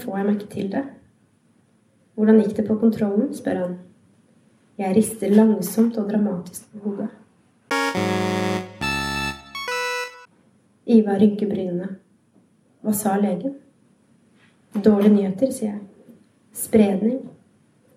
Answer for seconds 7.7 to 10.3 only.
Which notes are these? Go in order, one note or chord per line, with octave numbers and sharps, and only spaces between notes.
C#4 A#4 C#5
G#2 F#3
C#2 A5 E6
C#6
B4 E6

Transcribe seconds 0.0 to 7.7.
får jeg meg ikke til det. Hvordan gikk det på kontrollen? spør han. Jeg rister langsomt og dramatisk på hodet.